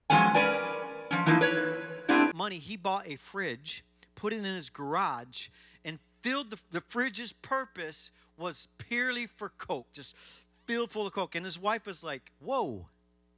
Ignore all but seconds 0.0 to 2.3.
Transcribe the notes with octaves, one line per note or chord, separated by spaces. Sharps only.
F3 F#3 G#3 B3 C#4 G#5
C#4 A#4 B4 D5 G#5
F3 C#4
E3 F3 A#3 D#4 E4
B4 C#5
A3 B3 C4 D4 E4 G4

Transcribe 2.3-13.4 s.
money, he bought a fridge, put it in his garage, and filled the, the fridge's purpose was purely for Coke, just filled full of Coke. And his wife was like, Whoa.